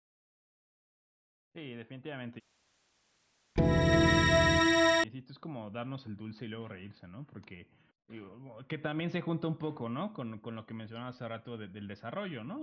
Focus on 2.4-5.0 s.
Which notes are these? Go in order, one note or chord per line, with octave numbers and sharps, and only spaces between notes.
F1 D2 E3 E4 A#6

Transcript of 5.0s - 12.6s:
Insisto, es como darnos el dulce y luego reírse, ¿no? Porque que también se junta un poco, ¿no? Con, con lo que mencionaba hace rato de- del desarrollo, ¿no?